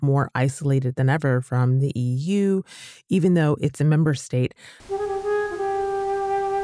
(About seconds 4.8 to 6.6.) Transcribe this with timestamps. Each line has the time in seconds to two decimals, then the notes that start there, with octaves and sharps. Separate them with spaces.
4.89 G4
4.98 G#4
5.07 G4
5.23 G#4
5.50 F4
5.57 G4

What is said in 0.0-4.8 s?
more isolated than ever from the EU, even though it's a member state.